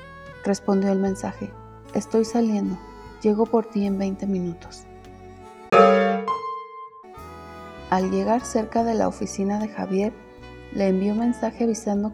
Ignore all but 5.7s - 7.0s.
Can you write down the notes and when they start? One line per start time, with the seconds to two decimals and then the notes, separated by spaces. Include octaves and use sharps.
5.72 G3 A4 A#4 C#5 F5
6.28 C6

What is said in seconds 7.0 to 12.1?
Al llegar cerca de la oficina de Javier, le envió mensaje avisando